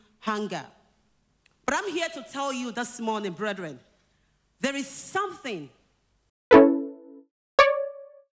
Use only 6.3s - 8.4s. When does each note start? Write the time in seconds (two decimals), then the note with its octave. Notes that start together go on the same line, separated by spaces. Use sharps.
6.51 C#4 E4 A4 B4
7.59 C#5 D5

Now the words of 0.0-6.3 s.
hunger. But I'm here to tell you this morning, brethren, there is something